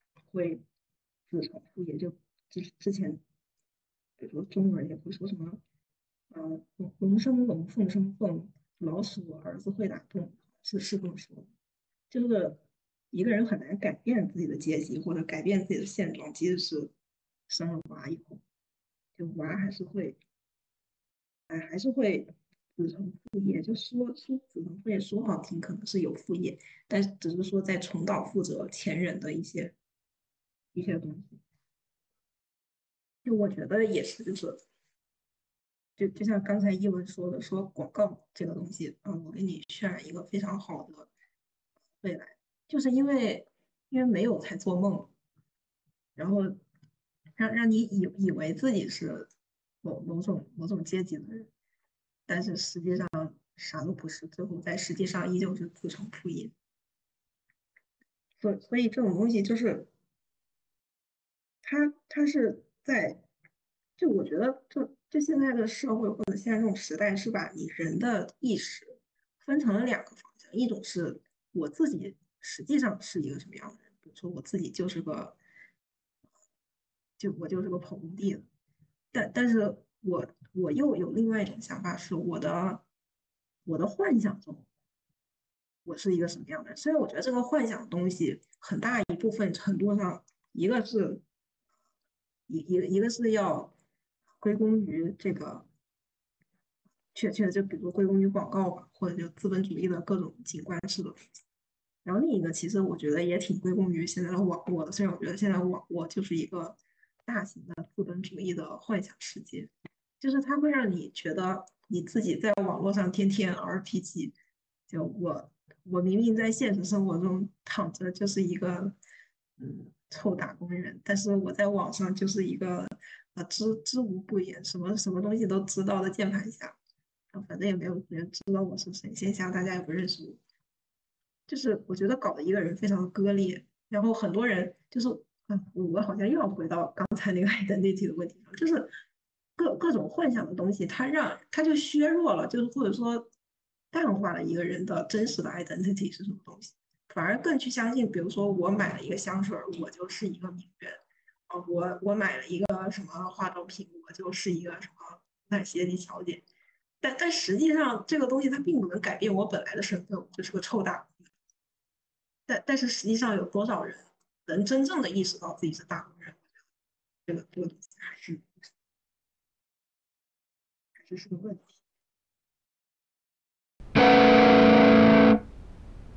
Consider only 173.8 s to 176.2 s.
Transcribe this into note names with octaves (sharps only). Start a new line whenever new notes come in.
A3 C#4 A#4 B4 F#5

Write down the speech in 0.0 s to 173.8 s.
会子承父业，就之之前。比如说中国人也会说什么，呃，龙生龙，凤生凤，老鼠儿子会打洞，是是这么说。就是一个人很难改变自己的阶级或者改变自己的现状，即使是生了娃以后，就娃还是会，哎，还是会子承父业。就说说子承父业，说好听可能是有父业，但只是说在重蹈覆辙前人的一些一些东西。就我觉得也是，就是，就就像刚才一文说的，说广告这个东西，啊，我给你渲染一个非常好的未来，就是因为因为没有才做梦，然后让让你以以为自己是某某种某种阶级的人，但是实际上啥都不是，最后在实际上依旧是自成铺业。所所以这种东西就是，它它是。在，就我觉得，就就现在的社会或者现在这种时代，是把你人的意识分成了两个方向，一种是我自己实际上是一个什么样的人，比如说我自己就是个，就我就是个跑工地的，但但是我我又有另外一种想法，是我的我的幻想中，我是一个什么样的人？虽然我觉得这个幻想东西很大一部分程度上，一个是。一一个一个是要归功于这个，确确就比如归功于广告吧，或者就资本主义的各种景观式的。然后另一个其实我觉得也挺归功于现在的网络的，虽然我觉得现在网络就是一个大型的资本主义的幻想世界，就是它会让你觉得你自己在网络上天天 RPG，就我我明明在现实生活中躺着就是一个嗯。臭打工人，但是我在网上就是一个呃知知无不言，什么什么东西都知道的键盘侠，啊反正也没有人知道我是谁，线下大家也不认识我，就是我觉得搞得一个人非常的割裂，然后很多人就是 嗯，我好像又要回到刚才那个 identity 的问题上，就是 各各种幻想的东西，它让它就削弱了，就是或者说 淡化了一个人的真实的 identity 是什么东西。反而更去相信，比如说我买了一个香水，我就是一个名媛啊；我我买了一个什么化妆品，我就是一个什么奈鞋迪小姐。但但实际上，这个东西它并不能改变我本来的身份，我就是个臭大工。但但是实际上，有多少人能真正的意识到自己是大工人？这个这个东西还是这是个问题。